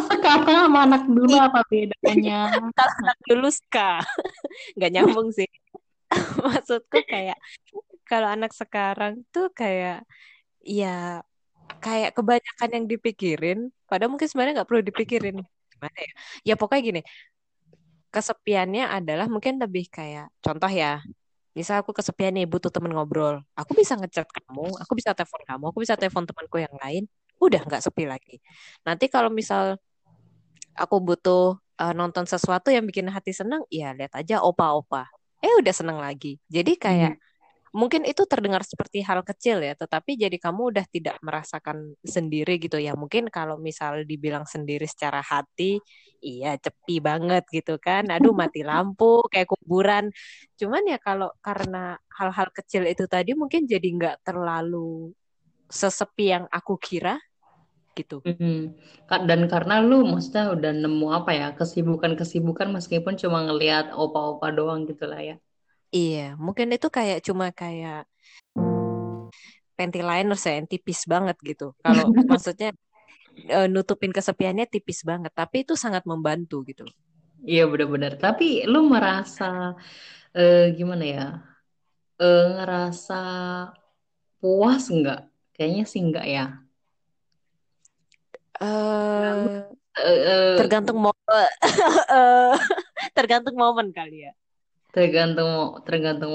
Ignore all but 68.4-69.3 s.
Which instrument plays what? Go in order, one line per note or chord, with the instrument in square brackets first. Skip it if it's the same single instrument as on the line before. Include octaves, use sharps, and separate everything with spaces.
[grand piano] A2 F3 A#3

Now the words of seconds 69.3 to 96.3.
panty liner saya yang tipis banget gitu. Kalau maksudnya eh, nutupin kesepiannya tipis banget, tapi itu sangat membantu gitu. Iya benar-benar. Tapi lu merasa eh, gimana ya? Eh, ngerasa puas nggak? Kayaknya sih nggak ya. eh Eh, eh, tergantung mau eh, tergantung momen kali ya. Tergantung tergantung